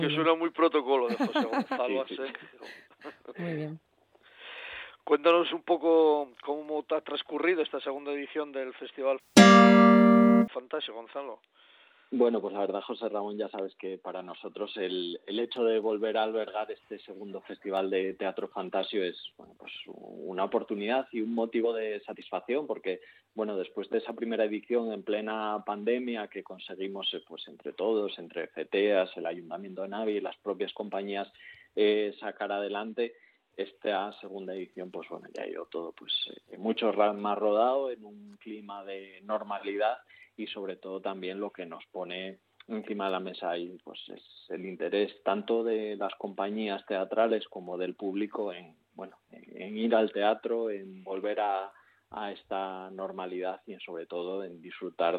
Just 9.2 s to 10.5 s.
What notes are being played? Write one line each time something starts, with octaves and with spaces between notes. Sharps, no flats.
G3 A#3 F5